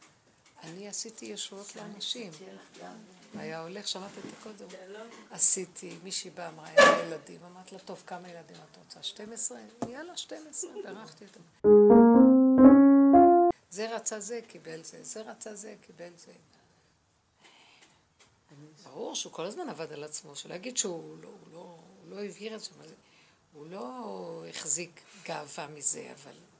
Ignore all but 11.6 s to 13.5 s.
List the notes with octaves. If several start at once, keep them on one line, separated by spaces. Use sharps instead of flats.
G#3
A#3
C4
C4
C#4
F4